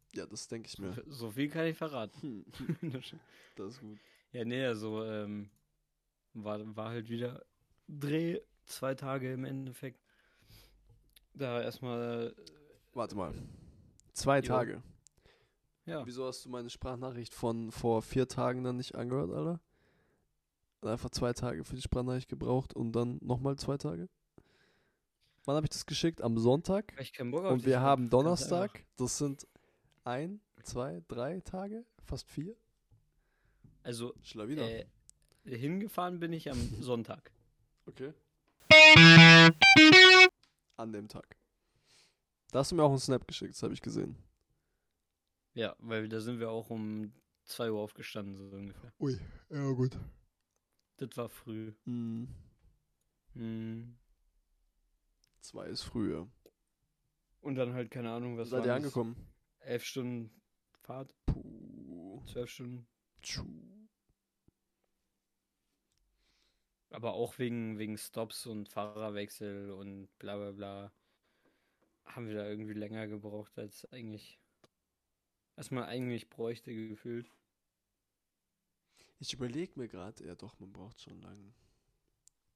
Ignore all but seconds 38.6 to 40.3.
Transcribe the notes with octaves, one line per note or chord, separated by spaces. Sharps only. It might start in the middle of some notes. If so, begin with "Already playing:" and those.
D#4
E3
E3
G5
D#4
F#4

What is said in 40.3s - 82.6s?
An dem Tag. Da hast du mir auch einen Snap geschickt, das habe ich gesehen. Ja, weil da sind wir auch um 2 Uhr aufgestanden, so ungefähr. Ui, ja gut. Das war früh. Mhm. Hm. Zwei ist früher. Und dann halt, keine Ahnung, was Seid ihr angekommen? Elf Stunden Fahrt, Puh. zwölf Stunden. Tschu. Aber auch wegen, wegen Stops und Fahrerwechsel und bla bla bla. Haben wir da irgendwie länger gebraucht, als eigentlich. Als man eigentlich bräuchte, gefühlt. Ich überlege mir gerade, ja doch, man braucht schon lange.